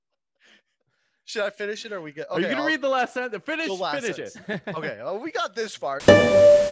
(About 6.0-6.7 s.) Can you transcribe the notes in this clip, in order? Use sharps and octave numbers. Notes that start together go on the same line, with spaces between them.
D5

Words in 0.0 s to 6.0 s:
Should I finish it or we get? Okay, Are you gonna I'll, read the last sentence? Finish, finish sentence. it. okay, well, we got this far.